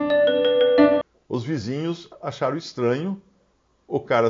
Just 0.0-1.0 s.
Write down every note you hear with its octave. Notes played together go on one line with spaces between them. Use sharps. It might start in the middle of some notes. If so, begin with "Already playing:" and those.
Already playing: D4
D5
B4
B4
B4
D4 E5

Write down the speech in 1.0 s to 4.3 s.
os vizinhos acharam estranho o cara